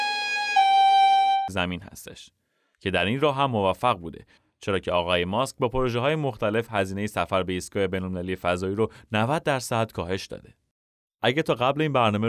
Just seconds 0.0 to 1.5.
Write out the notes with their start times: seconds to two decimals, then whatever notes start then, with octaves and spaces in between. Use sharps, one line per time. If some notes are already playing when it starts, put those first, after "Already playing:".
Already playing: G#5
0.56 G5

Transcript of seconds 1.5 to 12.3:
زمین هستش. که در این راه هم موفق بوده. چرا که آقای ماسک با پروژه های مختلف هزینه سفر به ایستگاه بین‌المللی فضایی رو 90 درصد کاهش داده. اگه تا قبل این برنامه